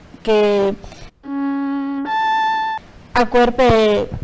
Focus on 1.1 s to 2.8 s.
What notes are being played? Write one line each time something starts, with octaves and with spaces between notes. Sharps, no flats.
C#4
A5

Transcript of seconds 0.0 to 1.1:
que